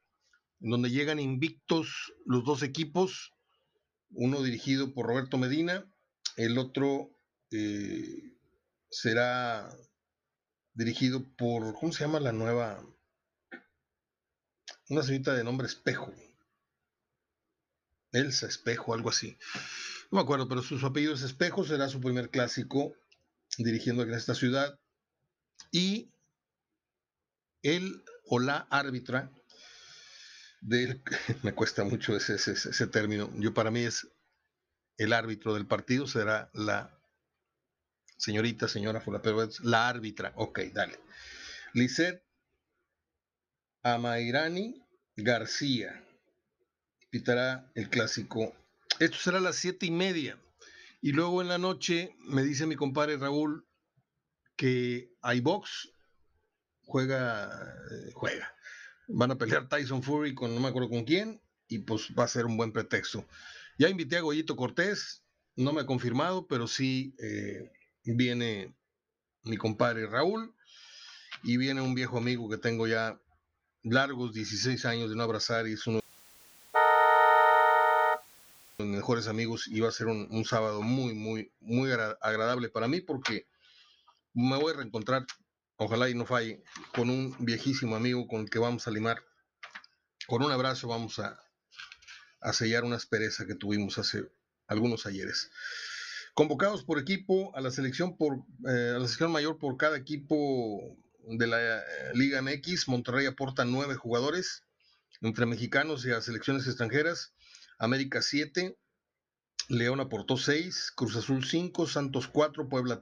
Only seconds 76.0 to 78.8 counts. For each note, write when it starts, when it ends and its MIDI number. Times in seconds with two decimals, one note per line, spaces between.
76.75 78.14 69
76.75 78.14 70
76.75 78.14 75
76.75 78.14 78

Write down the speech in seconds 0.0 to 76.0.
donde llegan invictos los dos equipos, uno dirigido por Roberto Medina, el otro eh, será dirigido por, ¿cómo se llama la nueva? una señorita de nombre Espejo. Elsa Espejo, algo así. No me acuerdo, pero su, apellido es Espejo, será su primer clásico dirigiendo en esta ciudad. Y él o la árbitra, de, me cuesta mucho ese, ese, término, yo para mí es el árbitro del partido, será la señorita, señora, la árbitra, ok, dale. Lisette Amairani García. Pitará el clásico. Esto será a las siete y media. Y luego en la noche me dice mi compadre Raúl que hay. Juega, eh, juega. Van a pelear Tyson Fury con no me acuerdo con quién. Y pues va a ser un buen pretexto. Ya invité a Goyito Cortés. No me ha confirmado, pero sí eh, viene mi compadre Raúl. Y viene un viejo amigo que tengo ya largos 16 años de no abrazar y es uno